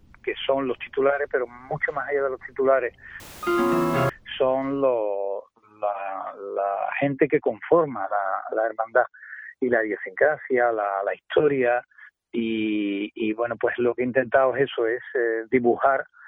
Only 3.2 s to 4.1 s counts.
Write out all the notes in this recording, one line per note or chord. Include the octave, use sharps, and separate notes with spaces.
F4 D#6
B3 C#4
E3
F2 C3 G#4 C#5 F5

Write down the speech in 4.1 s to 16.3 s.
son los la, la gente que conforma la, la hermandad. Y la idiosincrasia, la, la historia, y, bueno, pues lo que he intentado es eso, es eh, dibujar,